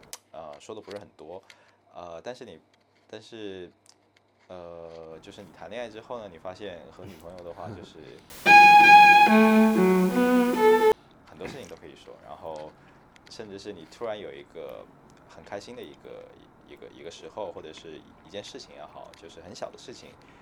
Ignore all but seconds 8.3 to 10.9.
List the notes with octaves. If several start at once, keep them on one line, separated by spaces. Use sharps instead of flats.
G#5
G#5
A3
F#3
B3
A4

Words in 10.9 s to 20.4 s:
很多事情都可以说，然后，甚至是你突然有一个很开心的一个一个一个时候，或者是一件事情也好，就是很小的事情，